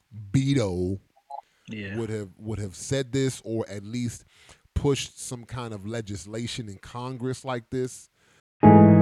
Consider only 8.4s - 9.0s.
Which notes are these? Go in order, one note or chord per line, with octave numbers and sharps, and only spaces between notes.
G#2 E3 A3 D#4 G#4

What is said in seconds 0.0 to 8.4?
Beto yeah. would have would have said this or at least pushed some kind of legislation in Congress like this